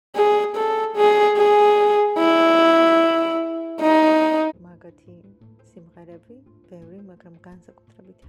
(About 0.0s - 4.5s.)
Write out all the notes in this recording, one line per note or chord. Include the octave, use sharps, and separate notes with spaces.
G#4
A4
G#4
G#4
E4
D#4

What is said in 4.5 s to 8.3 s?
მაგათი სიმღერები, ბევრი, მაგრამ განსაკუთრებით